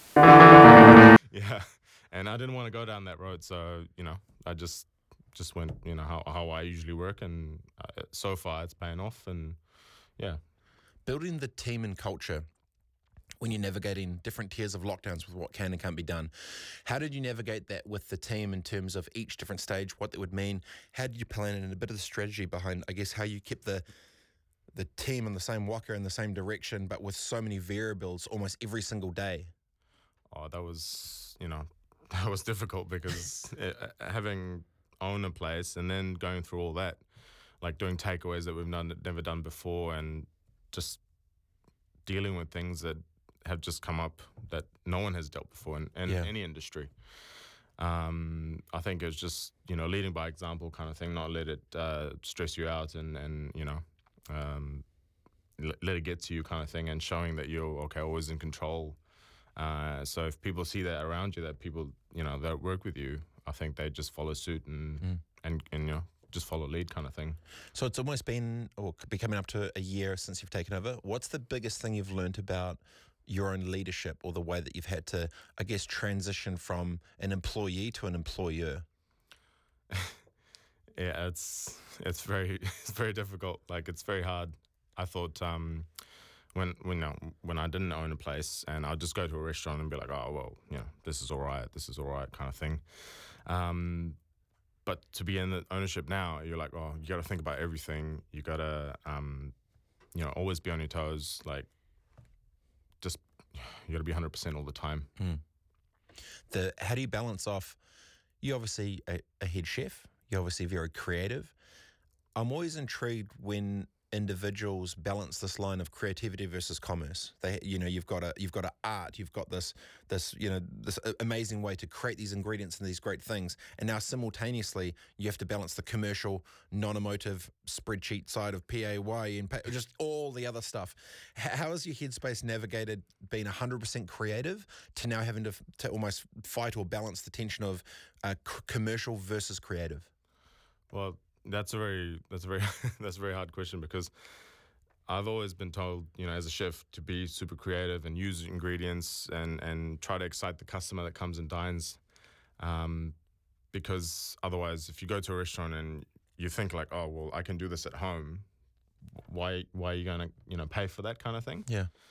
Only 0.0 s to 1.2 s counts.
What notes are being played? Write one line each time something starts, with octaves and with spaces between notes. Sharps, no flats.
D3
E3
D3
E3
D3
A#2
A2
A#2
A2